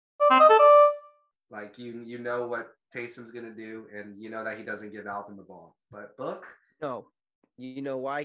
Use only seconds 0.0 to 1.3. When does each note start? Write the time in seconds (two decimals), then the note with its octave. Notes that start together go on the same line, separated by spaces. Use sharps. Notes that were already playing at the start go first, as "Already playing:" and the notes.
0.21 D5
0.30 C4
0.40 D#5
0.50 A4
0.60 D5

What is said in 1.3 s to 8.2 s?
Like you, you know what Taysom's gonna do, and you know that he doesn't give Alvin the ball. But Book, No, you know why?